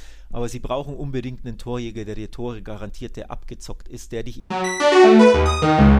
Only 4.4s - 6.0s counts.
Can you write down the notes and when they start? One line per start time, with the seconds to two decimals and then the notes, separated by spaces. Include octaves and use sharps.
4.50 F#3
4.64 B6
4.80 D4
4.92 F#4
5.03 A3
5.19 B4
5.34 D#2
5.46 D#6
5.62 D#3
5.78 C#2